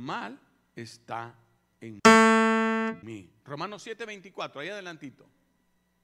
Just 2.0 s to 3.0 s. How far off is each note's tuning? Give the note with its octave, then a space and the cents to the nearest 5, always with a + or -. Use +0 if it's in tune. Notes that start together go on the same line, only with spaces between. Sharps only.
A3 +25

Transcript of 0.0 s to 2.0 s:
mal está en